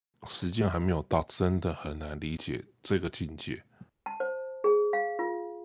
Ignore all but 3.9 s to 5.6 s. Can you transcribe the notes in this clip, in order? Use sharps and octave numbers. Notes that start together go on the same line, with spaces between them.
A5
C5
G#4
F5
F4